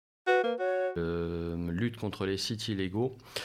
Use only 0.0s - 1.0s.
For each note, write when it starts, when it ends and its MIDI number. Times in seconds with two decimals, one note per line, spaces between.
0.27 0.43 66
0.27 0.42 71
0.43 0.53 58
0.43 0.58 71
0.59 0.93 66
0.59 0.86 73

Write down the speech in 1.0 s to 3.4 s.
euh, lutte contre les sites illégaux.